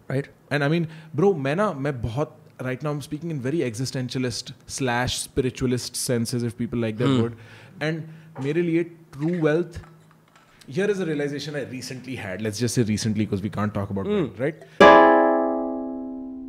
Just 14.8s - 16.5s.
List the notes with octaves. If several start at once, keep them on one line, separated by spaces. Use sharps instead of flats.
C4 E4 G#4 D5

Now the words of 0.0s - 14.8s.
right? And I mean, bro, मैं ना मैं बहुत right now I'm speaking in very existentialist slash spiritualist senses if people like that hmm. word. And मेरे लिए true wealth. Here is a realization I recently had. Let's just say recently because we can't talk about that, right?